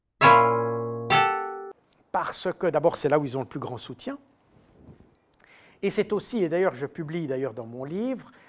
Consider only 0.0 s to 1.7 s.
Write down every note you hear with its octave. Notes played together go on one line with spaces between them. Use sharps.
A#2 C#4 E4 F4 C#5 E5
G4 A4 F#5 A5